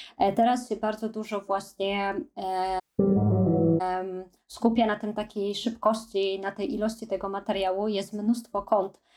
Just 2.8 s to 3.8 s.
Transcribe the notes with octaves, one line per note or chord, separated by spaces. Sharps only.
G3
G#2
F#3
E3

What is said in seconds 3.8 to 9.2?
skupia na tym takiej szybkości, na tej ilości tego materiału. Jest mnóstwo kont,